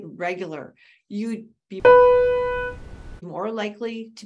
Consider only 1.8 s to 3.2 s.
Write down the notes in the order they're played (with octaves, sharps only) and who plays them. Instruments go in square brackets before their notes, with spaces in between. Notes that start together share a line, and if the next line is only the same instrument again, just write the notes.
[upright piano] B4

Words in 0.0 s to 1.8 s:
regular, you'd be